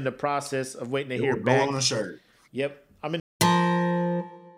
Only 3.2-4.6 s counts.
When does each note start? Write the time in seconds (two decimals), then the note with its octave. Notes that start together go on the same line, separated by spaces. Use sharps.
3.41 F3 A#4